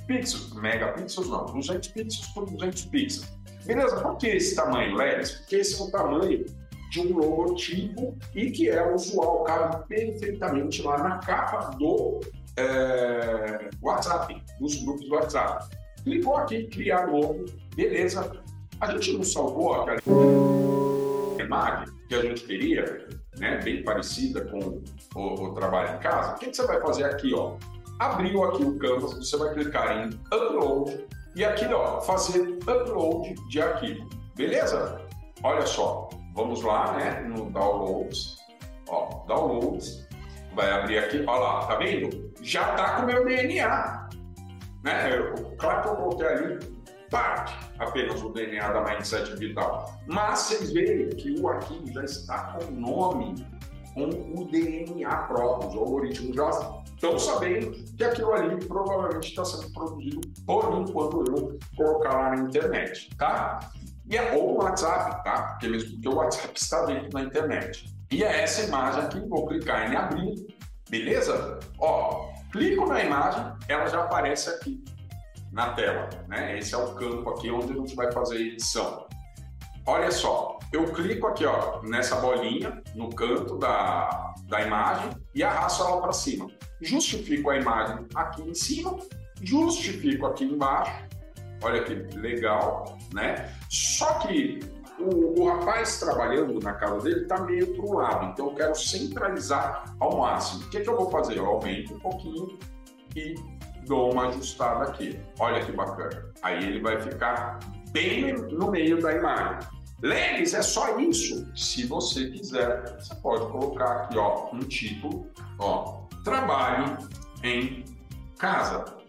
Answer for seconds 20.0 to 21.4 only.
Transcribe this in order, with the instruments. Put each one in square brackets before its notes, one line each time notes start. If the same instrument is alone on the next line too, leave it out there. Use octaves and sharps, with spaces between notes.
[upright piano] C#3 G3 C#4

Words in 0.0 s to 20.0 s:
pixels. Megapixels não, 200 pixels por 200 pixels. Beleza? Por que esse tamanho, Lelis? Porque esse é o tamanho de um logotipo e que é usual, cabe perfeitamente lá na capa do é, WhatsApp, dos grupos do WhatsApp. Clicou aqui, criar novo, beleza. A gente não salvou aquela